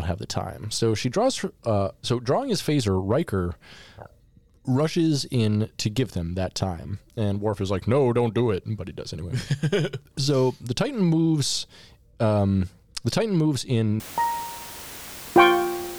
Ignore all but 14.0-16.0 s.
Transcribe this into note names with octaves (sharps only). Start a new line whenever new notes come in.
A#5
F4 G5 C#6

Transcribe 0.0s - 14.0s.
have the time. So she draws, her- uh, so drawing his phaser, Riker rushes in to give them that time. And Worf is like, no, don't do it. But he does anyway. so the Titan moves. Um, the Titan moves in